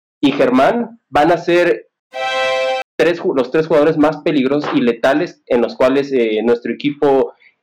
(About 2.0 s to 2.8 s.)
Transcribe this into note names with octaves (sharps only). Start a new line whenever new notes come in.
C5 E5 G5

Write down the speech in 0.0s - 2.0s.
y Germán, van a ser